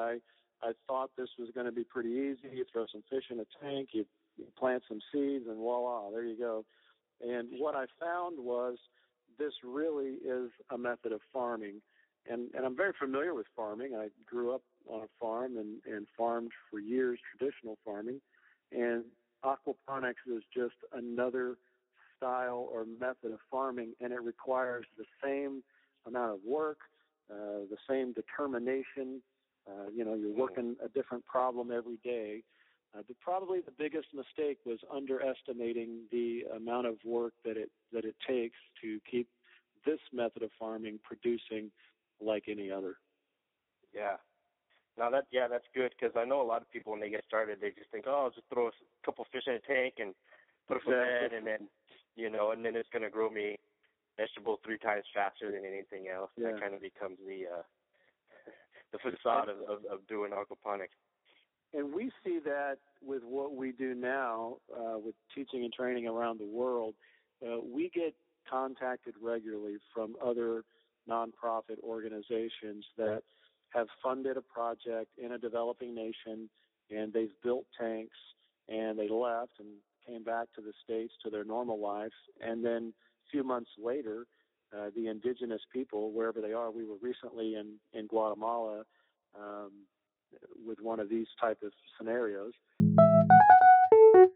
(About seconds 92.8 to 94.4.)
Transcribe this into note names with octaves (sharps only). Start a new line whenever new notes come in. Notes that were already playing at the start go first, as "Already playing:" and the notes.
Already playing: A2 E3 G#3
E5
F#5
G#5
F#5
F#5
A4
F#4